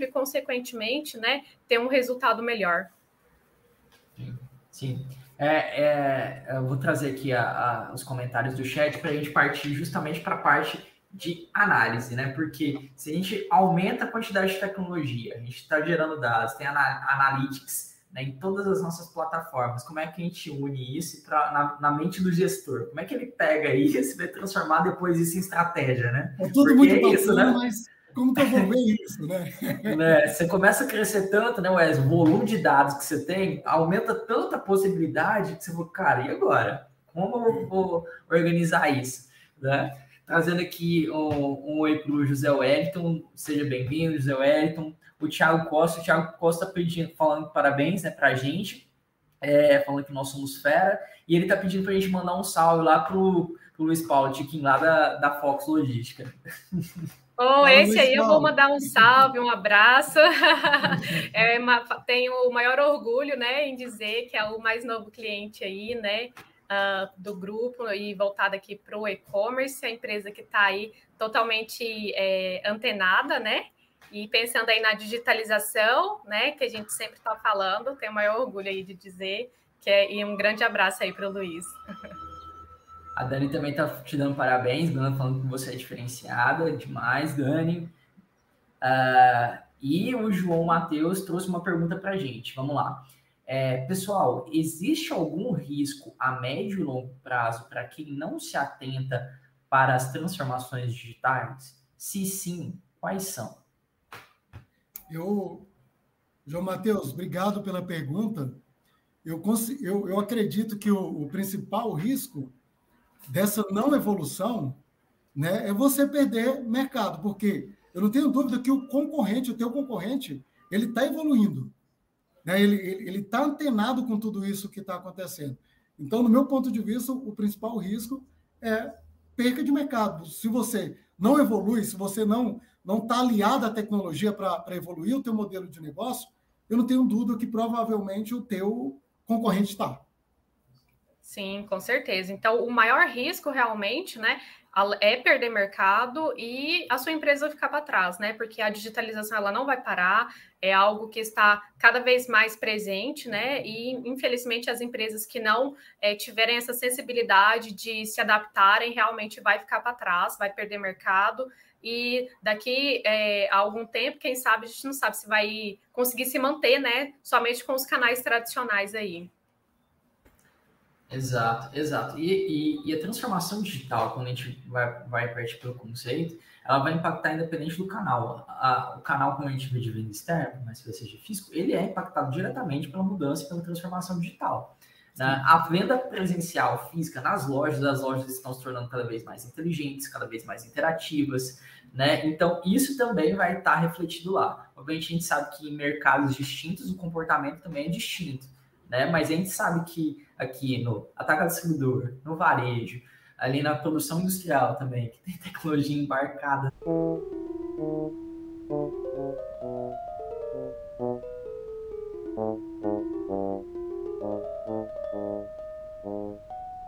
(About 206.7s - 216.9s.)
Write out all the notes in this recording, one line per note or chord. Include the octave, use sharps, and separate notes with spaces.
A4
E3 G#4
G4
F#4
E4
F4
F4
D#3 E4
D3 F4
F#4
G4
C5
C#3 C#5
D#5
D#5
B2 E5
F5
F5
D#5
A4
A#4
D5
C3
B2 D#5
B4
A4
A4
G#4
F4
E4
A2
G#2 E4
F4
G4
G2
F4
F4
G4
G#4
G#2 D5
D#5
E5
D#5
A2 D#5
D#5
D5
D#5
G#2
D#5
G#2
F#5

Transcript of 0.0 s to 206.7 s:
e, consequentemente, né, ter um resultado melhor. Sim. É, é, eu vou trazer aqui a, a, os comentários do chat para a gente partir justamente para a parte de análise, né? Porque se a gente aumenta a quantidade de tecnologia, a gente está gerando dados, tem analytics né, em todas as nossas plataformas, como é que a gente une isso pra, na, na mente do gestor? Como é que ele pega isso e vai transformar depois isso em estratégia, né? É tudo Porque muito é bacana, isso, né? mas como que eu vou ver isso, né? né? Você começa a crescer tanto, né, Wes? O volume de dados que você tem aumenta tanta possibilidade que você fala, cara, e agora? Como eu vou organizar isso? Né? Trazendo aqui um, um oi para o José Wellington, seja bem-vindo, José Wellington. O Thiago Costa, o Thiago Costa pedindo, falando parabéns né, para a gente, é, falando que nós somos fera, e ele está pedindo para a gente mandar um salve lá para o Luiz Paulo Tiquinho, lá da, da Fox Logística. Oh, esse aí eu vou mandar um salve, um abraço. é, tenho o maior orgulho, né, em dizer que é o mais novo cliente aí, né, uh, do grupo e voltada aqui para o e-commerce, a empresa que está aí totalmente é, antenada, né? E pensando aí na digitalização, né? Que a gente sempre está falando, tenho o maior orgulho aí de dizer que é, e um grande abraço aí para o Luiz. A Dani também está te dando parabéns, Dani, falando que você é diferenciada demais, Dani. Uh, e o João Matheus trouxe uma pergunta para a gente. Vamos lá. É, pessoal, existe algum risco a médio e longo prazo para quem não se atenta para as transformações digitais? Se sim, quais são? Eu, João Matheus, obrigado pela pergunta. Eu, eu, eu acredito que o, o principal risco dessa não evolução né, é você perder mercado, porque eu não tenho dúvida que o concorrente, o teu concorrente, ele está evoluindo. Né? Ele está antenado com tudo isso que está acontecendo. Então, no meu ponto de vista, o principal risco é perca de mercado. Se você não evolui, se você não não está aliado à tecnologia para evoluir o teu modelo de negócio, eu não tenho dúvida que provavelmente o teu concorrente está. Sim, com certeza. Então, o maior risco realmente, né, é perder mercado e a sua empresa ficar para trás, né? Porque a digitalização ela não vai parar, é algo que está cada vez mais presente, né? E infelizmente as empresas que não é, tiverem essa sensibilidade de se adaptarem realmente vai ficar para trás, vai perder mercado. E daqui é, a algum tempo, quem sabe, a gente não sabe se vai conseguir se manter, né? Somente com os canais tradicionais aí. Exato, exato. E, e, e, a transformação digital, quando a gente vai, vai partir pelo conceito, ela vai impactar independente do canal. A, o canal, como a gente vê de venda externa, mas se seja físico, ele é impactado diretamente pela mudança e pela transformação digital. Né? A venda presencial física nas lojas, as lojas estão se tornando cada vez mais inteligentes, cada vez mais interativas, né? Então, isso também vai estar refletido lá. Obviamente, a gente sabe que em mercados distintos o comportamento também é distinto né? Mas a gente sabe que aqui no ataque distribuidor, no varejo, ali na produção industrial também, que tem tecnologia embarcada,